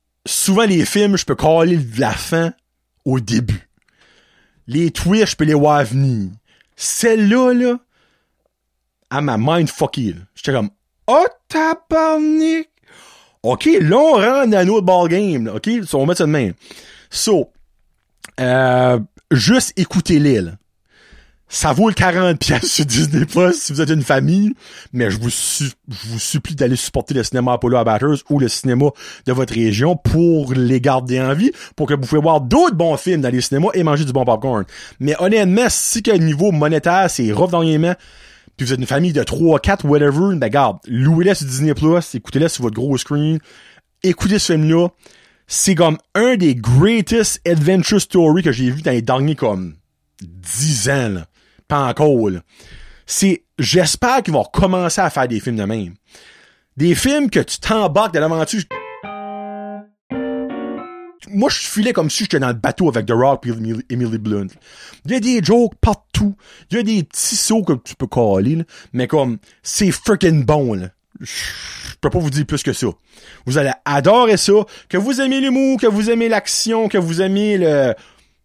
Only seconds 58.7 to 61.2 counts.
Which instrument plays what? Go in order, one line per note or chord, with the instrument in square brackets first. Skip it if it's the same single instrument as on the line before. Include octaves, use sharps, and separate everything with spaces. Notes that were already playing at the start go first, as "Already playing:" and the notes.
[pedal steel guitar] A4 B4 C5
G#3 G5 D#6
C4 A#4 D5
A#3 C#4 D4 F4 F#4
F4 F#5 E6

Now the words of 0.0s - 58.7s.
souvent les films, je peux caler la fin au début. Les twists, je peux les voir venir. Celle-là, là, à ma mind fucky. J'étais comme, oh tabarnak! OK, là, on rentre dans un autre ballgame, OK? So, on met ça de même. So, euh, juste écoutez-les, là. Ça vaut le 40 pièces sur Disney Plus si vous êtes une famille, mais je vous, supplie d'aller supporter le cinéma Apollo à Batters ou le cinéma de votre région pour les garder en vie, pour que vous pouvez voir d'autres bons films dans les cinémas et manger du bon popcorn. Mais honnêtement, si le niveau monétaire, c'est rough dans les mains, puis vous êtes une famille de 3, 4, whatever, ben garde, louez-les sur Disney Plus, écoutez-les sur votre gros screen, écoutez ce film-là. C'est comme un des greatest adventure stories que j'ai vu dans les derniers comme 10 ans, là pas encore, C'est, j'espère qu'ils vont recommencer à faire des films de même. Des films que tu t'embarques de l'aventure.